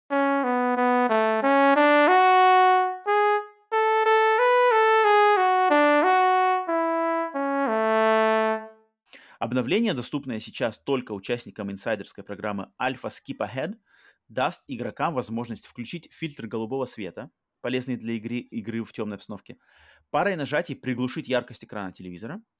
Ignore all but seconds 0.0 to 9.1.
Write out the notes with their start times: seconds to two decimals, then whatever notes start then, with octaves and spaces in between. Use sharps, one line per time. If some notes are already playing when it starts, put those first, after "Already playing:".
0.11 C#4
0.44 B3
0.77 B3
1.10 A3
1.43 C#4
1.76 D4
2.08 F#4
3.07 G#4
3.73 A4
4.06 A4
4.39 B4
4.72 A4
5.05 G#4
5.37 F#4
5.70 D4
6.03 F#4
6.69 E4
7.35 C#4
7.68 A3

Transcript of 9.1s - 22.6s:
Обновление, доступное сейчас только участникам инсайдерской программы Alpha Skip Ahead, даст игрокам возможность включить фильтр голубого света, полезный для игры, игры в темной обстановке, парой нажатий приглушить яркость экрана телевизора,